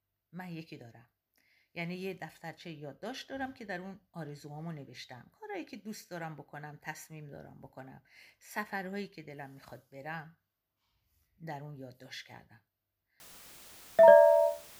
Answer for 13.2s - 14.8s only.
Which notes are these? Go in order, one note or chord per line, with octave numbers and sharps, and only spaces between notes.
D5 E5 A#5